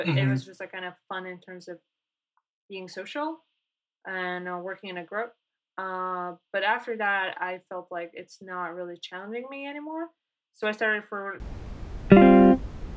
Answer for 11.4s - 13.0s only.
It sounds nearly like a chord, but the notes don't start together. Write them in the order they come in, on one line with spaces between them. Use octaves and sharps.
G3 F4 C4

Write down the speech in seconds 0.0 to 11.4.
it Mhm. was just like kind of fun in terms of being social and uh, working in a group. Uh, but after that, I felt like it's not really challenging me anymore. So I started for